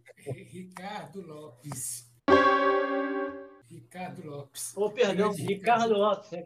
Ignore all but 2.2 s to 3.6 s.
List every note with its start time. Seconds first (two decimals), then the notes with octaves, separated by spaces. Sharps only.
2.28 C#4 D4 G4 C5 C#5